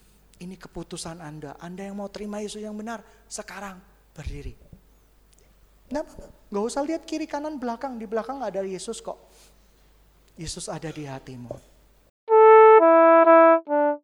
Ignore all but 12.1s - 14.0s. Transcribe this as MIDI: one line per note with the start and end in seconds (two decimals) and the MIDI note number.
12.30 12.76 69
12.81 13.25 64
13.25 13.54 64
13.69 13.91 62